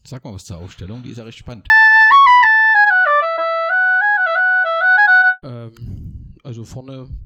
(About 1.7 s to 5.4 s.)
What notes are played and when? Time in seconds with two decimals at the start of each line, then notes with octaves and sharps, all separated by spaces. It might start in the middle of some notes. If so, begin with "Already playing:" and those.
Already playing: A5
2.11 C#6
2.27 B5
2.43 A5
2.74 G#5
2.86 G#5
2.90 F#5
3.06 D5
3.22 E5
3.38 E5
3.70 F#5
4.01 G#5
4.18 F#5
4.27 E5
4.36 F#5
4.65 E5
4.81 F#5
4.98 G#5
5.08 F#5
5.23 F#5